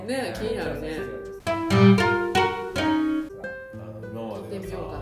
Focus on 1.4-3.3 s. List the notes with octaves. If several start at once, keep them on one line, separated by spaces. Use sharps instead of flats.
E4
A#2 G3
F4 A#4
F#4 A#4
C#4 D#4